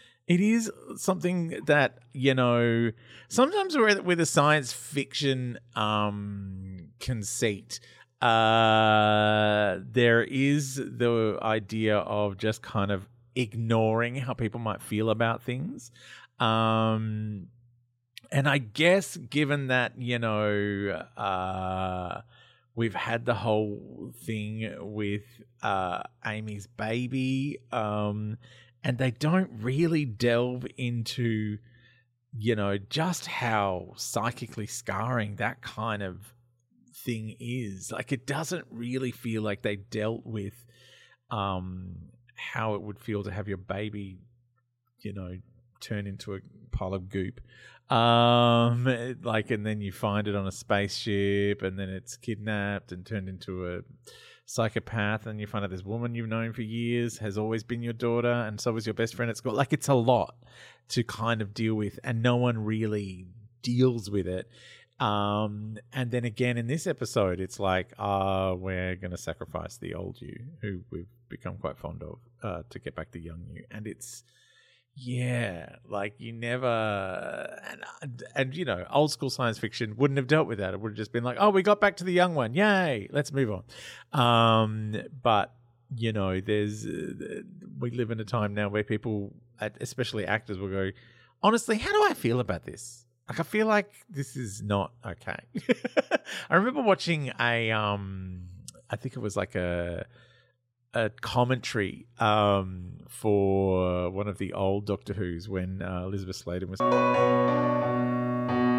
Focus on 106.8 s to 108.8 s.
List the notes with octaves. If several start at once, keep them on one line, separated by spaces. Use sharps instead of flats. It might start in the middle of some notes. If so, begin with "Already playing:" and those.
Already playing: B2 C#5
B4
B2 C#5
D4
B2
B2